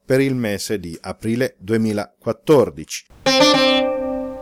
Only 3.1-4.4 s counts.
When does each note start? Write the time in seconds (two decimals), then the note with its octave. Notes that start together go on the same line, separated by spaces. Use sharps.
3.26 C4
3.40 D4
3.54 C4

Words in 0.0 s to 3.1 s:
per il mese di aprile 2014.